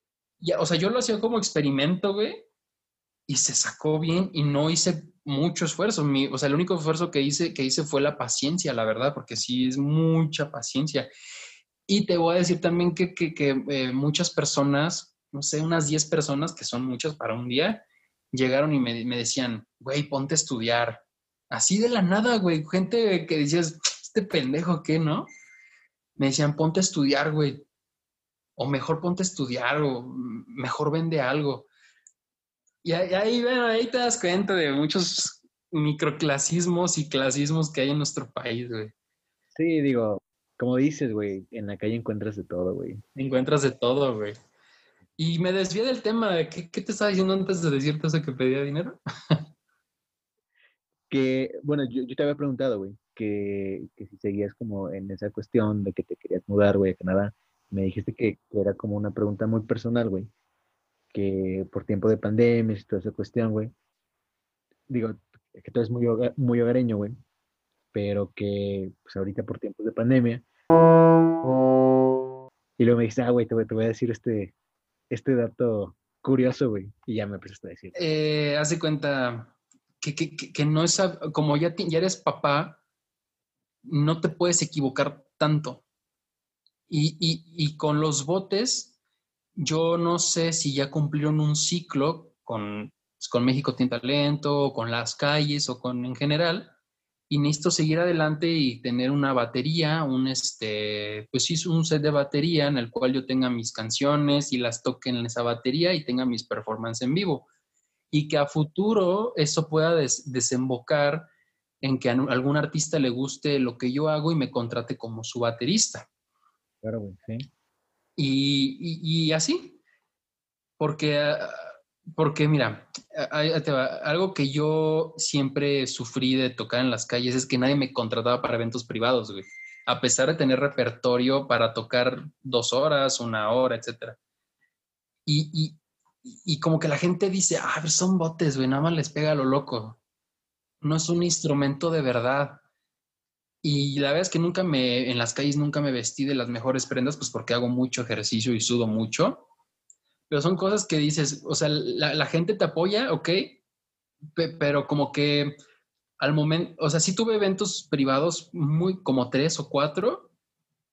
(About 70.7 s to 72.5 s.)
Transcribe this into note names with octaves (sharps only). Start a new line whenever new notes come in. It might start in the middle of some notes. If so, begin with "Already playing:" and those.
Already playing: E3
C3